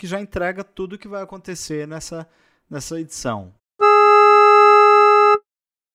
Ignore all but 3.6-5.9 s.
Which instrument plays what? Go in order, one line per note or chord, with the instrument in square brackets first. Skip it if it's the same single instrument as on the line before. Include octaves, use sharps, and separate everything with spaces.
[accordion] G#4 E6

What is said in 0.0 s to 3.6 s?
já entrega tudo o que vai acontecer nessa, nessa edição.